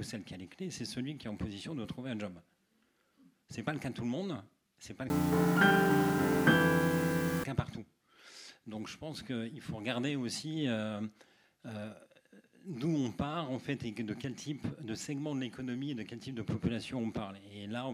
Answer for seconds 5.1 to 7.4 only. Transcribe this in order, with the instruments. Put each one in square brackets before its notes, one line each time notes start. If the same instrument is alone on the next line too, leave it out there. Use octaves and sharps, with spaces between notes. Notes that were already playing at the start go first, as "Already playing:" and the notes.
Already playing: [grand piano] F2 D3
F1
F6
G3 G6
D3
F2
E3 G6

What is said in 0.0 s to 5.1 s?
celle qui a les clés, c'est celui qui est en position de trouver un job. Ce n'est pas le cas de tout le monde, ce n'est pas le